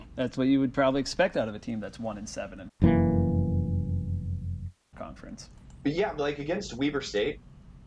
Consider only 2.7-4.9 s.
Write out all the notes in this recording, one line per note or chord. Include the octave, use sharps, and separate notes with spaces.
F1 F#2 E3 A#3